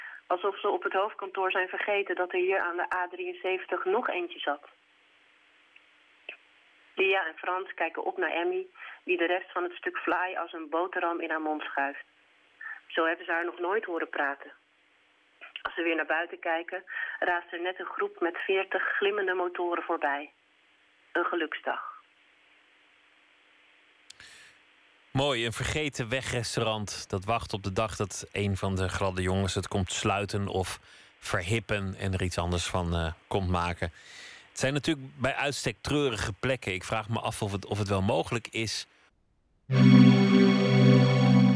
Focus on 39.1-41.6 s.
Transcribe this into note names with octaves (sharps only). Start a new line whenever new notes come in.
C3 G3 B3 C#6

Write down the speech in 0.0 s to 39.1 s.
Alsof ze op het hoofdkantoor zijn vergeten dat er hier aan de A73 nog eentje zat. Lia en Frans kijken op naar Emmy, die de rest van het stuk fly als een boterham in haar mond schuift. Zo hebben ze haar nog nooit horen praten. Als ze weer naar buiten kijken, raast er net een groep met veertig glimmende motoren voorbij. Een geluksdag. Mooi, een vergeten wegrestaurant dat wacht op de dag dat een van de gladde jongens het komt sluiten of verhippen en er iets anders van eh, komt maken. Het zijn natuurlijk bij uitstek treurige plekken. Ik vraag me af of het, of het wel mogelijk is